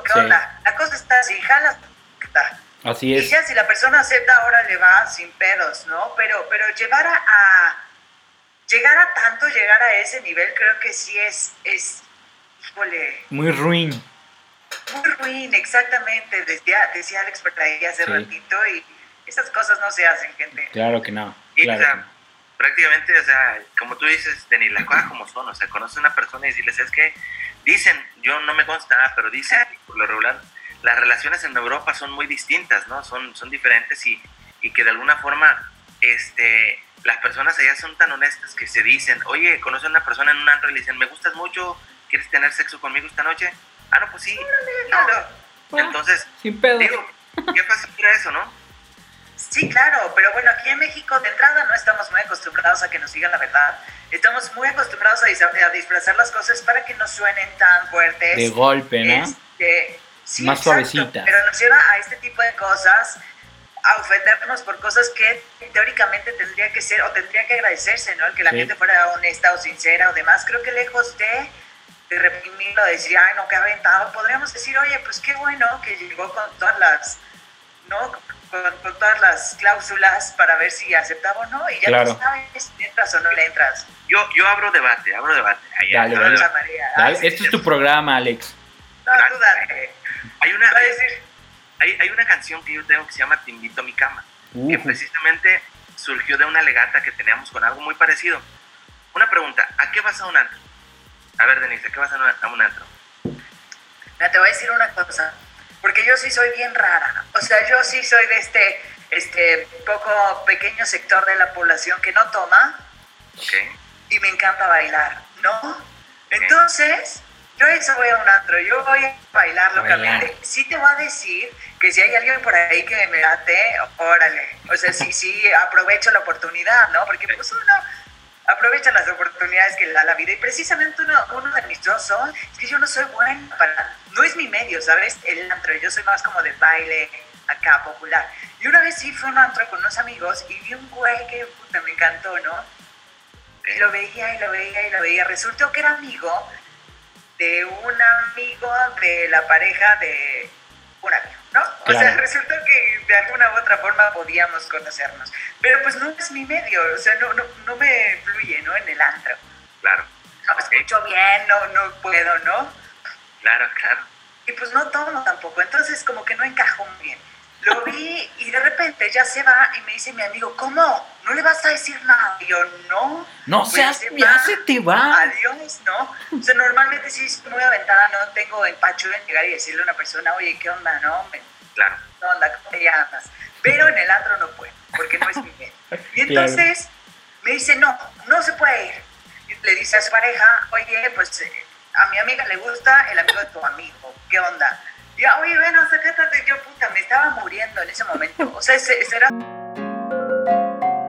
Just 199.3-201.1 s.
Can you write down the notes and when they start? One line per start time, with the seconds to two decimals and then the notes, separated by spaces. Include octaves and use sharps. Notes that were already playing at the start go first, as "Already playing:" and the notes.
Already playing: F#3 A#3
199.40 A#2
199.75 F3 G#3 C#4
200.11 A#2 C5
200.20 B4
200.29 C5
200.46 F3 G#3 C#4 F5
200.81 C3 F#5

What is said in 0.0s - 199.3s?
¿qué onda? La cosa está así, jala, Así es. Y ya si la persona acepta, ahora le va sin pedos, ¿no? Pero, pero llevar a llegar a tanto, llegar a ese nivel, creo que sí es, es híjole. Muy ruin. Muy ruin, exactamente. Decía, decía Alex por ahí hace ratito y esas cosas no se hacen, gente. Claro que no. prácticamente, o sea, como tú dices, Denis, las cosas como son, o sea, conoces a una persona y decirles, es que dicen, yo no me consta, pero dicen, por lo regular, las relaciones en Europa son muy distintas, ¿no? Son, son diferentes y, y que de alguna forma, este, las personas allá son tan honestas que se dicen, oye, conoce a una persona en un antro y le dicen, me gustas mucho, ¿quieres tener sexo conmigo esta noche? Ah, no, pues sí. Claro. Entonces, Sin pedo. digo, qué fácil era eso, ¿no? Sí, claro, pero bueno, aquí en México de entrada no estamos muy acostumbrados a que nos digan la verdad. Estamos muy acostumbrados a, disfrazar las cosas para que no suenen tan fuertes. De golpe, ¿no? Este, Más suavecita. Pero nos lleva a este tipo de cosas a ofendernos por cosas que teóricamente tendría que ser o tendría que agradecerse, ¿no? El que la gente fuera honesta o sincera o demás. Creo que lejos de, de reprimirlo, de decir, ay, no, que aventado, podríamos decir, oye, pues qué bueno que llegó con todas las, ¿no? Con, todas las cláusulas para ver si aceptaba o no, y ya tú sabes si entras o no le entras. Yo, yo abro debate, abro debate. dale, dale. María. este es tu programa, Alex. No, tú dale. Hay una... Va a decir, hay, hay, una canción que yo tengo que se llama Te invito a mi cama, que precisamente surgió de una legata que teníamos con algo muy parecido. Una pregunta, ¿a qué vas a un antro? A ver, Denise, ¿a qué vas a un antro? Mira, te voy a decir una cosa, porque yo sí soy bien rara. O sea, yo sí soy de este, este poco pequeño sector de la población que no toma. Y me encanta bailar, ¿no? Entonces, yo eso voy a un antro, yo voy a bailar locamente. Sí te voy a decir que si hay alguien por ahí que me late, órale. O sea, sí, sí, aprovecho la oportunidad, ¿no? Porque pues uno aprovecha las oportunidades que da la vida. Y precisamente uno, uno de mis dos son, es que yo no soy buena para, no es mi medio, ¿sabes? El antro, yo soy más como de baile acá, popular. Y una vez sí fui a un antro con unos amigos y vi un güey que puta, me encantó, ¿no? Y lo veía y lo veía y lo veía. Resultó que era amigo de un amigo de la pareja de un amigo, ¿no? O sea, resultó que de alguna u otra forma podíamos conocernos. Pero pues no es mi medio, o sea, no, no, no me fluye, ¿no? En el antro. Claro. No escucho bien, no, no puedo, ¿no? Claro, claro. Y pues no tomo tampoco, entonces como que no encajo muy bien. Lo vi y de repente ya se va y me dice mi amigo, ¿cómo? ¿No le vas a decir nada? Y yo, no. No pues seas, ya se te va. Adiós, ¿no? O sea, normalmente sí estoy muy aventada, no tengo empacho en llegar y decirle a una persona, oye, ¿qué onda, no? claro. ¿Qué onda? ¿Cómo te llamas? Pero en el antro no puedo, porque no es mi bien. Y entonces me dice, no, no se puede ir. Y le dice a su pareja, oye, pues eh, a mi amiga le gusta el amigo de tu amigo, ¿qué onda? Ya, oye, ven, acércate, yo puta, me estaba muriendo en ese momento. O sea, será